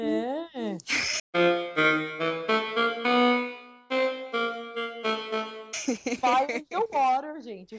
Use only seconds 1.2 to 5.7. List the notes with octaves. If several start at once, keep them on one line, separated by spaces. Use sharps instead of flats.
F3
D#3
E3
A3
A#3
B3
C4
A#3
A#3
A3
A3